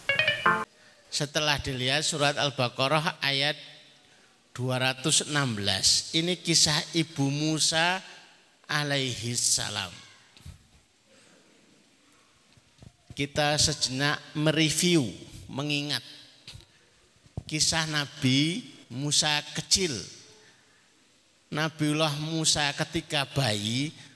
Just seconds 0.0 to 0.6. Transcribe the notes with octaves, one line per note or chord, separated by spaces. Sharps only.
C#5
D#5
D5
F3 A3